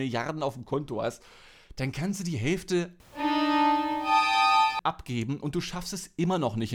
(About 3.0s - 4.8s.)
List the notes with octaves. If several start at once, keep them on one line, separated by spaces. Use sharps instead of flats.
D4 D#4
G5 A5 D#6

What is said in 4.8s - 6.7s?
abgeben und du schaffst es immer noch nicht